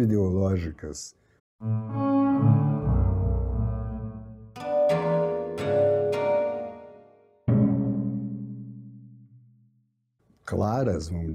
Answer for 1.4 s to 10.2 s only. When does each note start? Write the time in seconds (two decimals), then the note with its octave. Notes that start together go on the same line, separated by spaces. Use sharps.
1.61 A2
1.92 C#4
2.34 A2 D3
2.83 B1 F#2
3.14 B1
3.48 A2
4.56 B3 D4
4.89 E2 E3 A#3 D4 F4
5.58 G#2 C#3 D4 F#5
6.12 G#3 A#3 D4 F#4 A#4
7.48 B2 G3 G#3 C#4